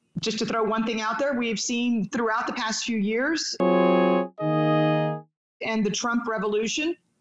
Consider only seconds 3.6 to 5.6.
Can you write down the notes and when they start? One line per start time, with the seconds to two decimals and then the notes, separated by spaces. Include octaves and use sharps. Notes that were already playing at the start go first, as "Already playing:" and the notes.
Already playing: F#3 C4 F4 G#4 C#5
4.40 D#3 A#3 D#4 G#4 D#5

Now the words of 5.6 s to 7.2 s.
and the Trump revolution,